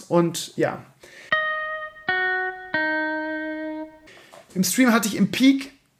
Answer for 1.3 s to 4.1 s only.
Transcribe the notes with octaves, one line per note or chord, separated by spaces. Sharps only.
D#5
F#4
D#4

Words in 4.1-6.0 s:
im Stream hatte ich im Peak